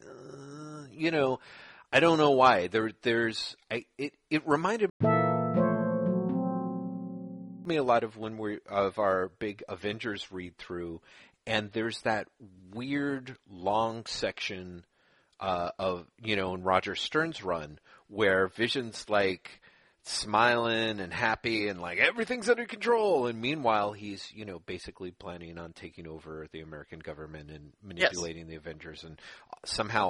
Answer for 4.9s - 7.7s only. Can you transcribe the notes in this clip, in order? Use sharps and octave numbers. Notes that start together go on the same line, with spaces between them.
A#2 E3 A#3 A4 E5
F3 A3 C5 C#5
F#3
C4